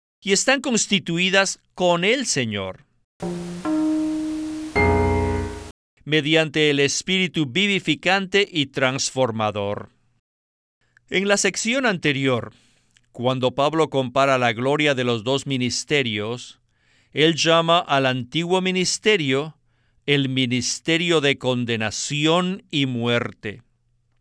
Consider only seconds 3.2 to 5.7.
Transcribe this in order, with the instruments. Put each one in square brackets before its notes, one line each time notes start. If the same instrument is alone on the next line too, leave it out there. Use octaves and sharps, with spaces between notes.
[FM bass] F3
D#4
[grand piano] B1 G#4 C7 [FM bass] F2